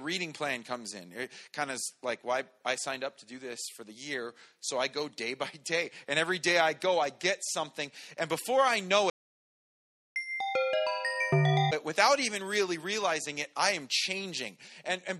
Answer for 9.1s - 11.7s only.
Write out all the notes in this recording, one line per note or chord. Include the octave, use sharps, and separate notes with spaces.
C7
G5
C5
D#5
B5
A#6
D7
D3
F#5
G5